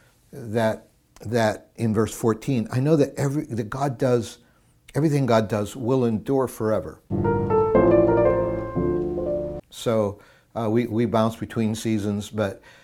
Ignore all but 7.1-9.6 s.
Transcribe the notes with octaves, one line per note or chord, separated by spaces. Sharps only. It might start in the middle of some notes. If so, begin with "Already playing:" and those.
Already playing: A1 G2 D3 F3
A#4
A4
A1 A2 F3 C5
D5
A#4
D5
C5
D2 D3 F3
C5
D5